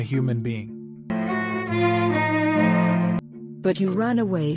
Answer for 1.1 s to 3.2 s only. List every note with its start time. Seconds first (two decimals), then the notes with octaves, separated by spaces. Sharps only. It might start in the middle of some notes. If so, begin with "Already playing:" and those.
Already playing: A2 F3
1.27 F#4
1.69 A2 F3 F4
2.12 D#4
2.53 A2 F3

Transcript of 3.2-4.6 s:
But you ran away